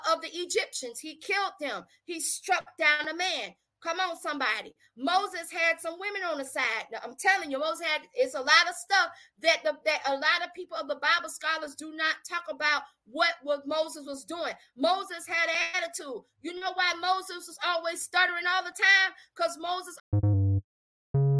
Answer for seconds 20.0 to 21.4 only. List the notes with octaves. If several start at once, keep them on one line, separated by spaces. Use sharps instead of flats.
G#2
G#2
G2
C#3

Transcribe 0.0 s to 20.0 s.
of the Egyptians. He killed them. He struck down a man. Come on, somebody. Moses had some women on the side. I'm telling you, Moses had it's a lot of stuff that the that a lot of people of the Bible scholars do not talk about what what Moses was doing. Moses had attitude. You know why Moses was always stuttering all the time? Because Moses